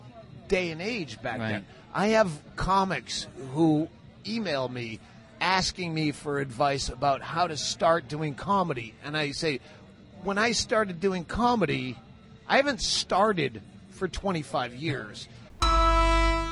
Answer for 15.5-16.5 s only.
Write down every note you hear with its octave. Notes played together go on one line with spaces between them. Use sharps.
G1 E4 E6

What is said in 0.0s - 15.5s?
day and age back Right. then. I have comics who email me asking me for advice about how to start doing comedy. And I say, when I started doing comedy, I haven't started for 25 years.